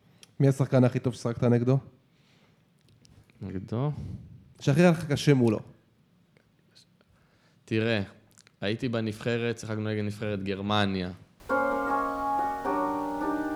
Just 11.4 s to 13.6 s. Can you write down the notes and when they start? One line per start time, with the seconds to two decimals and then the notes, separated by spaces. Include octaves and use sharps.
11.49 A#3 C#4 C5
11.71 A#3 E5
11.87 D#5 G#5 C#6
12.38 F#4 D5
12.65 F#3 D4 G4
13.21 D4 D#4 G4